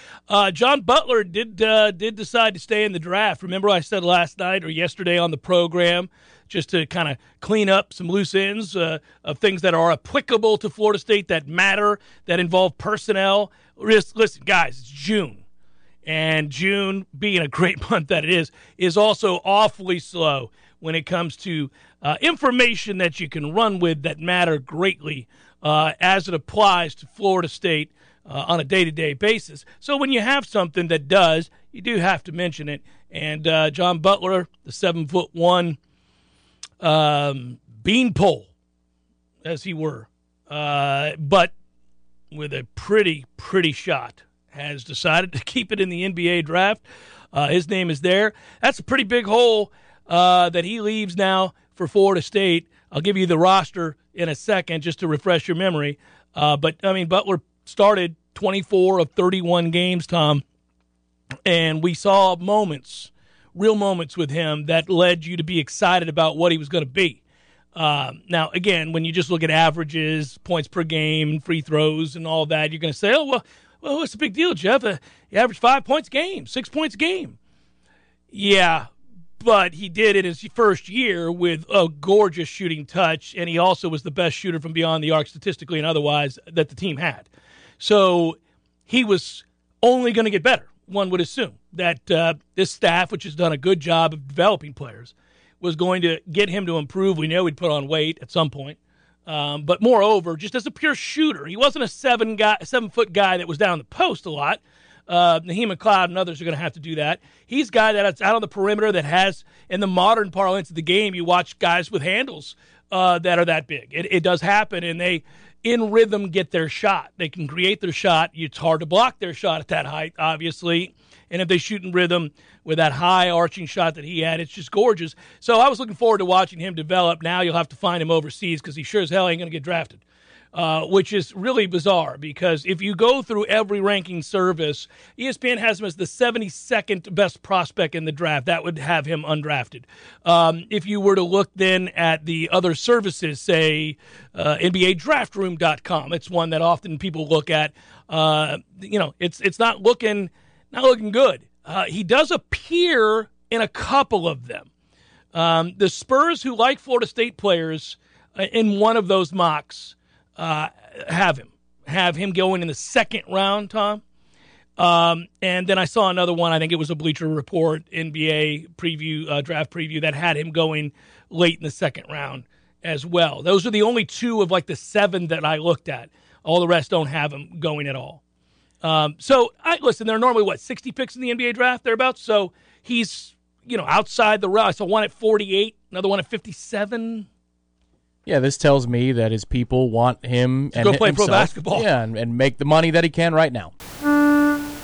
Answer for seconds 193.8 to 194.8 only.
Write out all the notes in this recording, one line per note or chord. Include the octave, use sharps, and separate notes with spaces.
D4